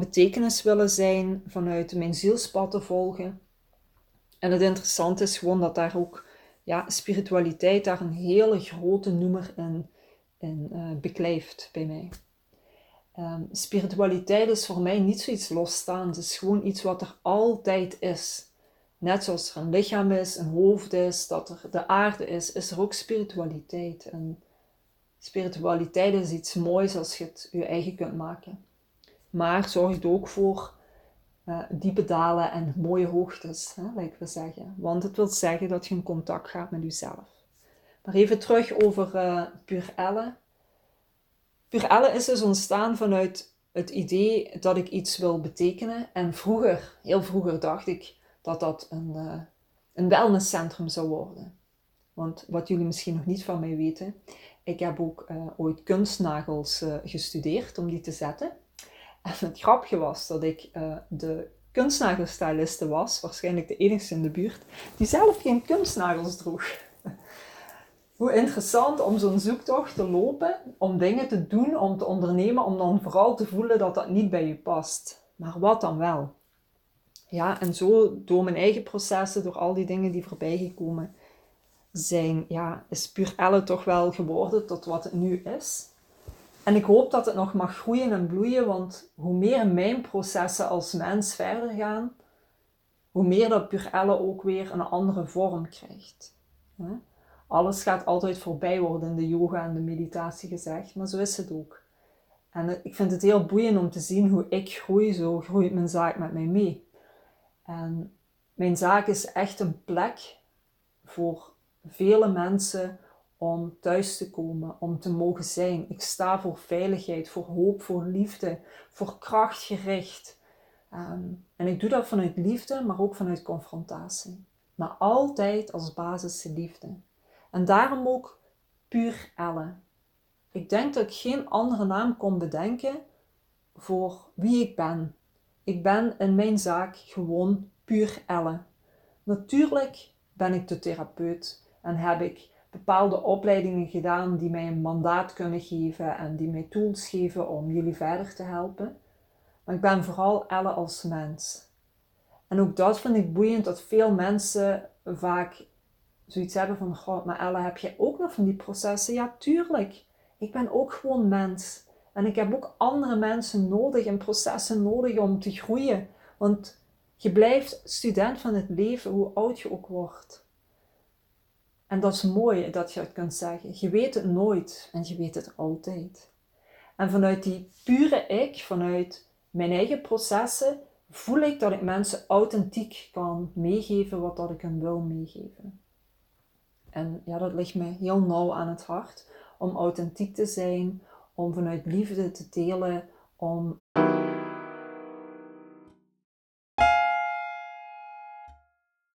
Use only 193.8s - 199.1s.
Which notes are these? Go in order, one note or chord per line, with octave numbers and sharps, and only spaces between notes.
D#3 F#3 B3 E4 G4
F5 G#5